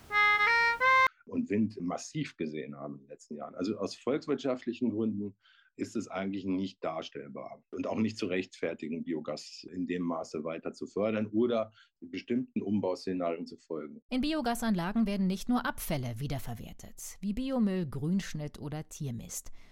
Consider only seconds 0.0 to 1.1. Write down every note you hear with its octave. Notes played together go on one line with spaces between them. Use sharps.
G#4
G#4
A#4
C5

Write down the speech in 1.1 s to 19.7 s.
und Wind massiv gesehen haben in den letzten Jahren. Also aus volkswirtschaftlichen Gründen ist es eigentlich nicht darstellbar und auch nicht zu rechtfertigen, Biogas in dem Maße weiter zu fördern oder bestimmten Umbauszenarien zu folgen. In Biogasanlagen werden nicht nur Abfälle wiederverwertet, wie Biomüll, Grünschnitt oder Tiermist